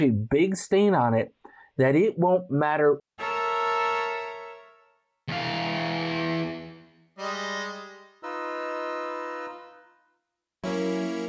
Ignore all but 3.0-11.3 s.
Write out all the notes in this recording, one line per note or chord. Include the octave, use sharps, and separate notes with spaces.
A4 A#4 C#5 E5
E2 F5
G3 G#3 D#5
D#4 F4 B4 D#5 E6
F#3 A#3 C#4 E4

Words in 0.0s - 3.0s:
a big stain on it that it won't matter